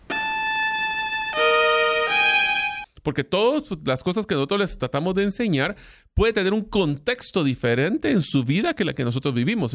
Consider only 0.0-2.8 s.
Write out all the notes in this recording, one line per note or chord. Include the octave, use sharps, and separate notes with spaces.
A5
A#4 D#5
G5 G#5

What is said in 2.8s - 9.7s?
Porque todas las cosas que nosotros les tratamos de enseñar puede tener un contexto diferente en su vida que la que nosotros vivimos.